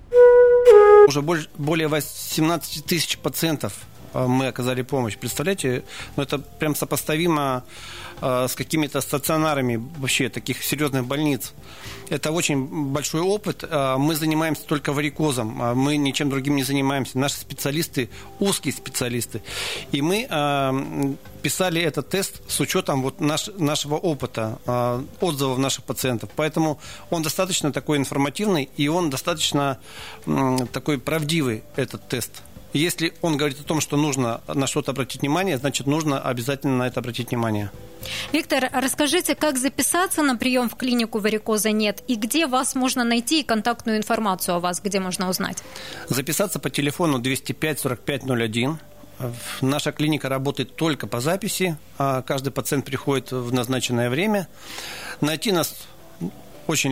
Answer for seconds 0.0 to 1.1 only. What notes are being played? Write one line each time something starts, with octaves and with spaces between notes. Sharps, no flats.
B4
B4
G#4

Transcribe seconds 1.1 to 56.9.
уже более 18 тысяч пациентов мы оказали помощь. Представляете, ну, это прям сопоставимо э, с какими-то стационарами вообще таких серьезных больниц. Это очень большой опыт. Э, мы занимаемся только варикозом, мы ничем другим не занимаемся. Наши специалисты узкие специалисты. И мы э, писали этот тест с учетом вот наш, нашего опыта, э, отзывов наших пациентов. Поэтому он достаточно такой информативный и он достаточно такой правдивый, этот тест. Если он говорит о том, что нужно на что-то обратить внимание, значит, нужно обязательно на это обратить внимание. Виктор, расскажите, как записаться на прием в клинику варикоза нет и где вас можно найти и контактную информацию о вас, где можно узнать? Записаться по телефону 205 4501. Наша клиника работает только по записи. А каждый пациент приходит в назначенное время. Найти нас очень